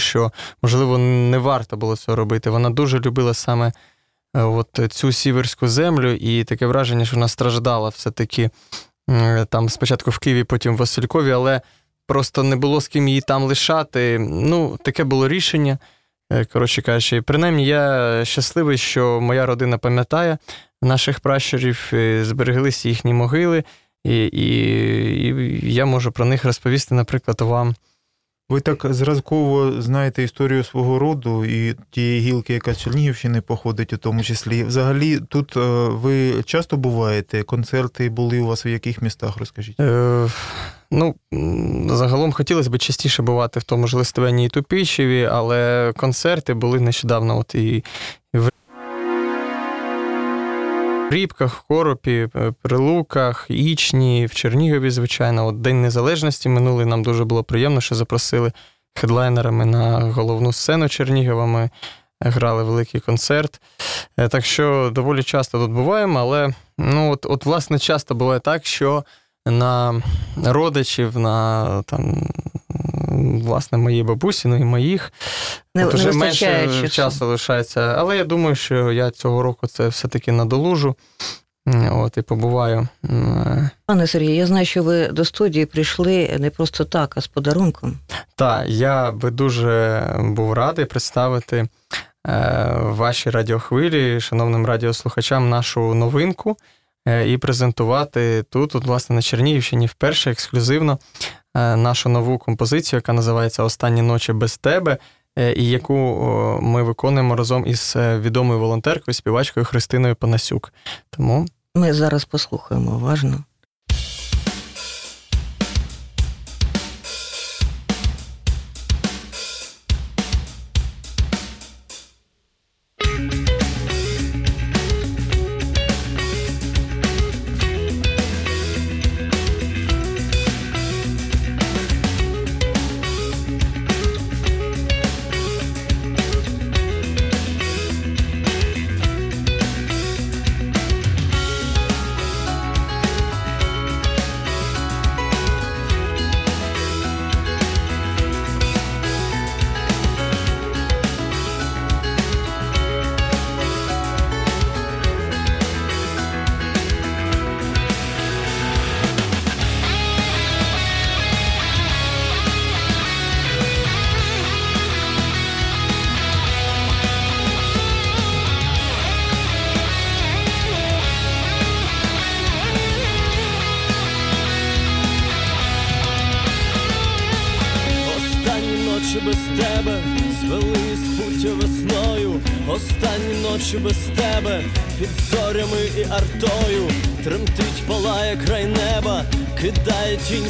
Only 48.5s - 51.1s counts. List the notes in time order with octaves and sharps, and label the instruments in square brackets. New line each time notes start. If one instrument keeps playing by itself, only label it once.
[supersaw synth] B3 C#4 D#4 F4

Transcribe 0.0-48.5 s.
що, можливо, не варто було цього робити. Вона дуже любила саме е, от цю сіверську землю, і таке враження, що вона страждала все-таки там спочатку в Києві, потім в Василькові, але просто не було з ким її там лишати. Ну, таке було рішення. Е, Коротше кажучи, принаймні я щасливий, що моя родина пам'ятає наших пращурів, е, збереглися їхні могили, і, і, я можу про них розповісти, наприклад, вам. Ви так зразково знаєте історію свого роду і тієї гілки, яка з Чернігівщини походить, у тому числі. Взагалі, тут е, ви часто буваєте? Концерти були у вас в яких містах? Розкажіть. Е, Ну, загалом хотілося б частіше бувати в тому ж Листовені і Тупічеві, але концерти були нещодавно от і в